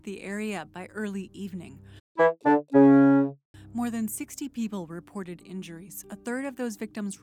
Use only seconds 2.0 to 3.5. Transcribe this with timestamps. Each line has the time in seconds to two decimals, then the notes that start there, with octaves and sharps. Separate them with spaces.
2.17 E3 E4
2.45 D3 D4
2.73 C#3 C#4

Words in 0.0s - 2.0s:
the area by early evening.